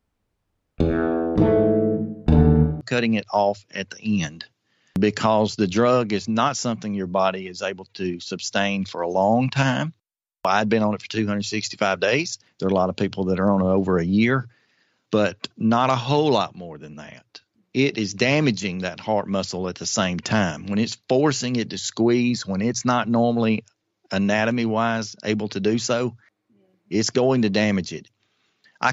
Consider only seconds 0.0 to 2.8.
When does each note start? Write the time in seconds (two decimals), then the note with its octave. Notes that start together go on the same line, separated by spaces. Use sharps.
0.80 E2
1.38 G#2 E3 A3
2.28 D#2 D3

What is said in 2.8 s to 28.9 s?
cutting it off at the end because the drug is not something your body is able to sustain for a long time I'd been on it for 265 days. There are a lot of people that are on it over a year but not a whole lot more than that. It is damaging that heart muscle at the same time. When it's forcing it to squeeze, when it's not normally anatomy wise able to do so, it's going to damage it. I